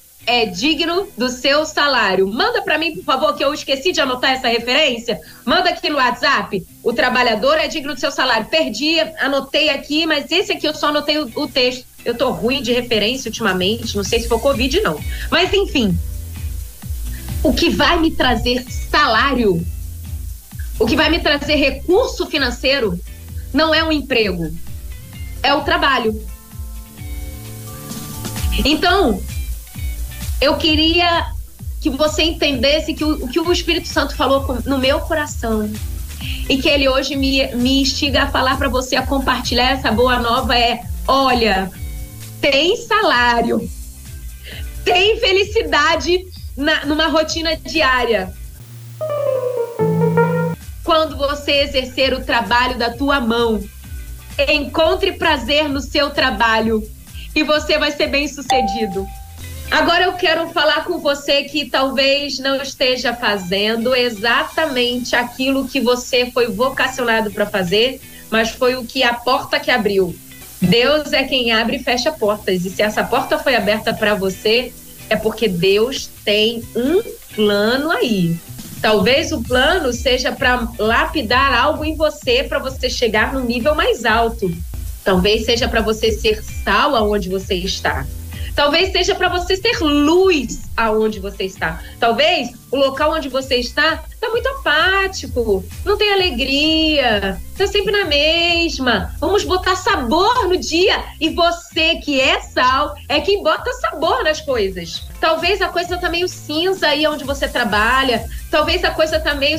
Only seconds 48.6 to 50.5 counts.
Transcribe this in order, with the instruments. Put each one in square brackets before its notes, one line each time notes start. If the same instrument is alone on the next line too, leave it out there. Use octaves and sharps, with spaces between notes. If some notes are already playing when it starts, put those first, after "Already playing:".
Already playing: [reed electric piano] A#2
D#5
D5
C#5
C5
B4
A#4
A2 E3 A4
A#4
A#4
B4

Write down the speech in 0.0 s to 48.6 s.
é digno do seu salário. Manda para mim, por favor, que eu esqueci de anotar essa referência. Manda aqui no WhatsApp. O trabalhador é digno do seu salário. Perdi, anotei aqui, mas esse aqui eu só anotei o, o texto. Eu tô ruim de referência ultimamente, não sei se foi Covid não. Mas enfim, o que vai me trazer salário, o que vai me trazer recurso financeiro, não é um emprego, é o trabalho. Então, eu queria que você entendesse que o, que o Espírito Santo falou no meu coração e que ele hoje me, me instiga a falar para você, a compartilhar essa boa nova é: olha, tem salário, tem felicidade na, numa rotina diária.